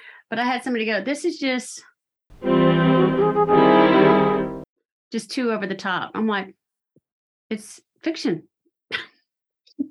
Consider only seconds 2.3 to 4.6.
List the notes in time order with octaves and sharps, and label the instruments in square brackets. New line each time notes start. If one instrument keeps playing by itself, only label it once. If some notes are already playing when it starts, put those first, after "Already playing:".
[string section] E3 G3 C4 [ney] F4
[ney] F#4
G4
G#4
G#4
[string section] D#3 G3 C4 E4 [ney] G#4
[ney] G#4